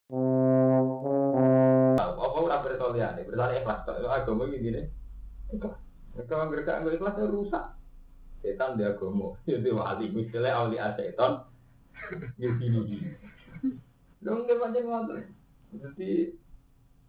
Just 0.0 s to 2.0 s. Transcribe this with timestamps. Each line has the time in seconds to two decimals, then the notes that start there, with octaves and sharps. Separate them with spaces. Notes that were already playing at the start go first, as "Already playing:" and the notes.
0.12 C3
1.03 C#3
1.33 C3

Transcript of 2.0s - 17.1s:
tahu. Apa udah bertolian bertanya ikhlas tuh agama gini. Nih ikhlas kalau mereka nggak ikhlas rusak setan dia agama jadi wali misalnya awliya setan gini gini Dong dia macam ngotot. Jadi